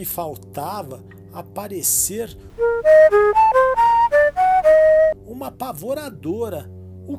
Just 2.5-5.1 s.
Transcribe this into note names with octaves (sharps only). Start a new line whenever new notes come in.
A#4
D#5
G#4
A5
C5
A#5
D5
F#5
D#5